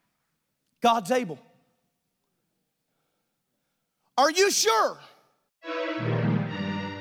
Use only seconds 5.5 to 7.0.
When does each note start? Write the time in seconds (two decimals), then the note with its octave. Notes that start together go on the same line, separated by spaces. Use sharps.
5.61 D#4 E4 B4 C#5 E5
5.97 A#2 D#3 F3 G3 G#3
6.46 G2 D4 A#5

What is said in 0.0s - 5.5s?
God's able. Are you sure?